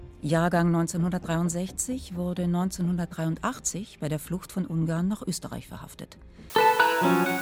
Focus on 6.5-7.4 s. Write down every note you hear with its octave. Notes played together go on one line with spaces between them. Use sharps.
A4 B4 A5
E4 B4 A#5 F#6
F3 F#3 C#4
F#5